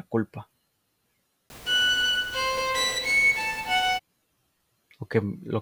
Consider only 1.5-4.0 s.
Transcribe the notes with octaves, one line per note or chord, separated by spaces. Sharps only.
F#6
C5
B6
C#7
A5
F#5